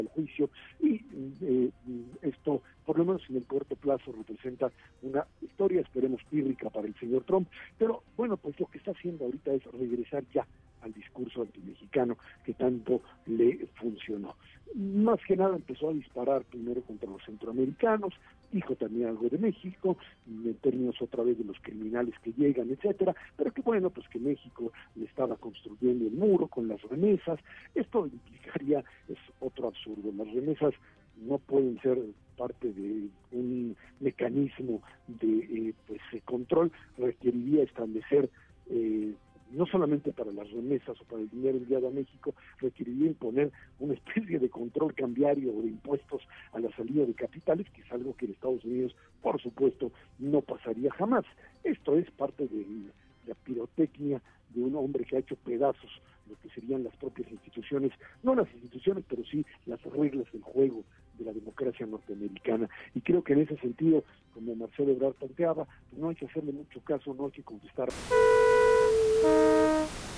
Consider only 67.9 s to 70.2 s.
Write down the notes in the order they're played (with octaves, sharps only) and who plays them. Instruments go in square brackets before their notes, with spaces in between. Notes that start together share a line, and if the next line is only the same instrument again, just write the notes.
[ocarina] A4 [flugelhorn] B4
[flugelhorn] D#4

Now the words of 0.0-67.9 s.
el juicio y eh, esto, por lo menos en el corto plazo, representa una historia, esperemos, pírrica para el señor Trump, pero bueno, pues lo que está haciendo ahorita es regresar ya al discurso antimexicano que tanto le funcionó. Más que nada empezó a disparar primero contra los centroamericanos, dijo también algo de México, en términos otra vez de los criminales que llegan, etcétera, pero que bueno, pues que México le estaba construyendo el muro con las remesas, esto implicaría, es otro absurdo, las remesas no pueden ser parte de un mecanismo de eh, pues control, requeriría establecer eh, no solamente para las remesas o para el dinero enviado a México, requeriría imponer una especie de control cambiario o de impuestos a la salida de capitales, que es algo que en Estados Unidos, por supuesto, no pasaría jamás. Esto es parte de la pirotecnia de un hombre que ha hecho pedazos lo que serían las propias instituciones, no las instituciones, pero sí las reglas del juego de la democracia norteamericana. Y creo que en ese sentido, como Marcelo Ebrard planteaba, pues no hay que hacerle mucho caso, no hay que contestar